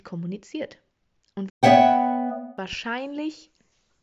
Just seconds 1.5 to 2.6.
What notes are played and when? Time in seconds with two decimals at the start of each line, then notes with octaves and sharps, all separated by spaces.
1.63 B3 C#5 E5 F#5 G5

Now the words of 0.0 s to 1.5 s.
kommuniziert. Und